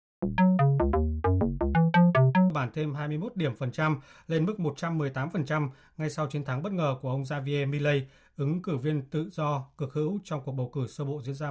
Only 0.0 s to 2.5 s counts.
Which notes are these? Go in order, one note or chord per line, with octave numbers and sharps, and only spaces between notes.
D#1
F#3
C#3
C#2
D#2
F#2
F#1
C#2
E3
F3
C3
F#3